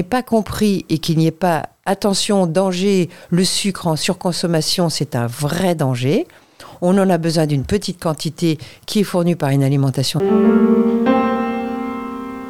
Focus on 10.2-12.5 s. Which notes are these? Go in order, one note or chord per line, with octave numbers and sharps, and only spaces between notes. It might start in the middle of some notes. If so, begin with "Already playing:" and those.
Already playing: G3
A3
A#3
C4